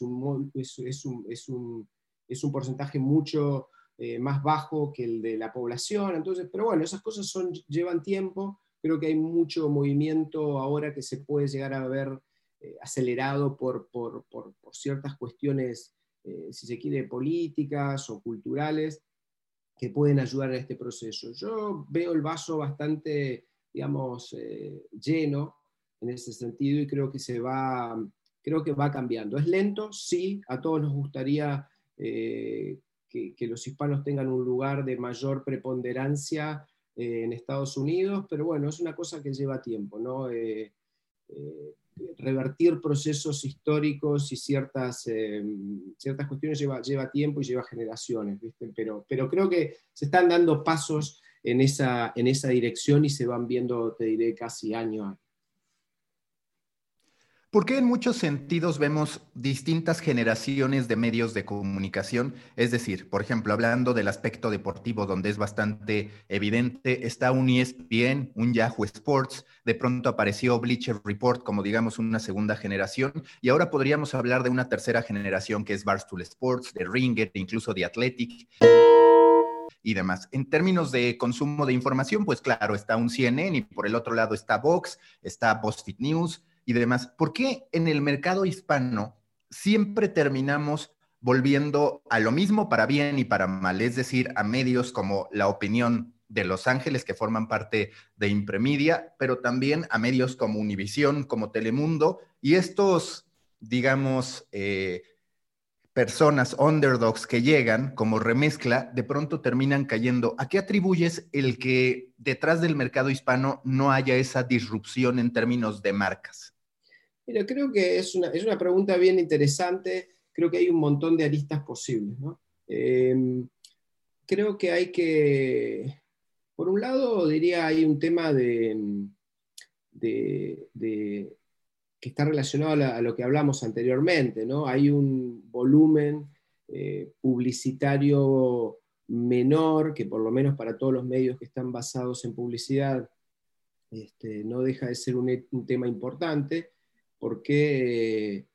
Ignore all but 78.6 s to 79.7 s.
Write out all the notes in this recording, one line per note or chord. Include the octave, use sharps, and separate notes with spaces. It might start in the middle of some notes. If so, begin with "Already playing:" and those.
E4 A#4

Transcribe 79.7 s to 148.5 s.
y demás. En términos de consumo de información, pues claro, está un CNN y por el otro lado está Vox, está BuzzFeed News, y demás, ¿por qué en el mercado hispano siempre terminamos volviendo a lo mismo para bien y para mal? Es decir, a medios como La Opinión de Los Ángeles, que forman parte de Impremedia, pero también a medios como Univisión, como Telemundo, y estos, digamos, eh, personas, underdogs que llegan como remezcla, de pronto terminan cayendo. ¿A qué atribuyes el que detrás del mercado hispano no haya esa disrupción en términos de marcas? Mira, creo que es una, es una pregunta bien interesante. Creo que hay un montón de aristas posibles. Em, creo que hay que, por un lado, diría, hay un tema de, que está relacionado a, lo que hablamos anteriormente. ¿no? Hay un volumen eh, publicitario menor, que por lo menos para todos los medios que están basados en publicidad, este, no deja de ser un tema importante porque